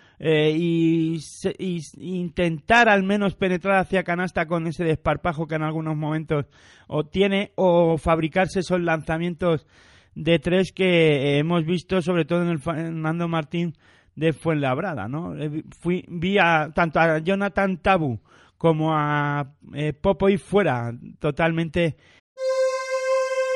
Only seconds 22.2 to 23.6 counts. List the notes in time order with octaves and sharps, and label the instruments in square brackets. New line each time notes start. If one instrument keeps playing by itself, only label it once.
[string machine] C5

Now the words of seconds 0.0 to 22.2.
eh, y, intentar al menos penetrar hacia canasta con ese desparpajo que en algunos momentos obtiene o fabricarse esos lanzamientos de tres que hemos visto sobre todo en el Fernando Martín de Fuenlabrada, ¿no? Fui, vi a, tanto a Jonathan Tabu como a eh, Popoy fuera totalmente